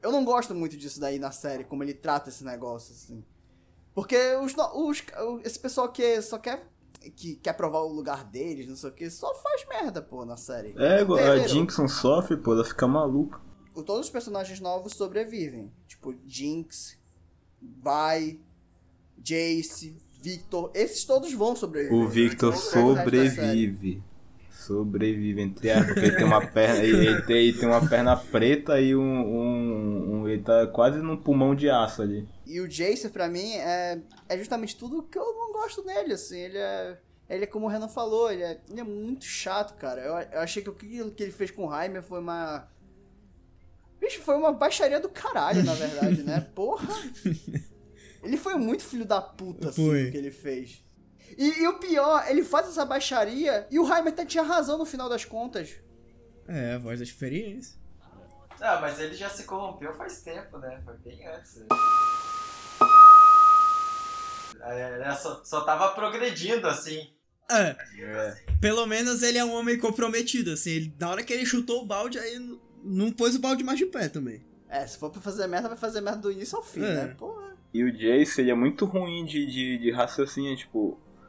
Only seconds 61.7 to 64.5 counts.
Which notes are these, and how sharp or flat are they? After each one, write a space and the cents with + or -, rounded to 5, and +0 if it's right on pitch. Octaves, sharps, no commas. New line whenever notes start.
D#6 +5
D#6 +15